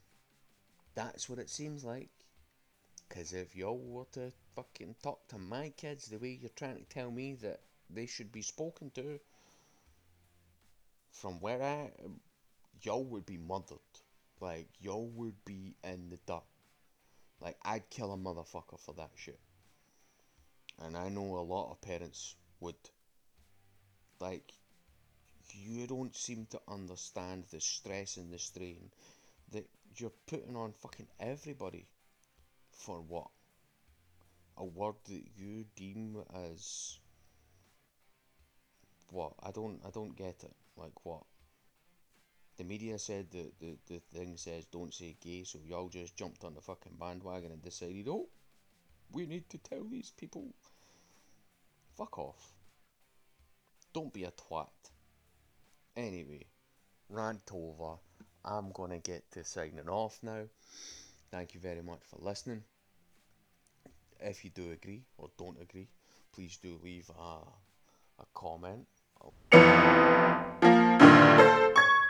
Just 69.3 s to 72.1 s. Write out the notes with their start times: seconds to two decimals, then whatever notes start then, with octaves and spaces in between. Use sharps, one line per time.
69.52 F1 F2 E3 B3 C#7 F7
70.62 F3 A#3
71.00 D2 G2 A#2 D3 D#3
71.38 A4 C5
71.76 C#6 G#6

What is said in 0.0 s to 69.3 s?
That's what it seems like. Because if y'all were to fucking talk to my kids the way you're trying to tell me that they should be spoken to, from where I y'all would be murdered. Like, y'all would be in the dirt. Like, I'd kill a motherfucker for that shit. And I know a lot of parents would. Like, you don't seem to understand the stress and the strain that you're putting on fucking everybody for what? A word that you deem as what? I don't I don't get it. Like what? The media said that the, the thing says don't say gay, so y'all just jumped on the fucking bandwagon and decided, oh, we need to tell these people. Fuck off. Don't be a twat. Anyway, rant over. I'm to get to signing off now. Thank you very much for listening. If you do agree or don't agree, please do leave a, a comment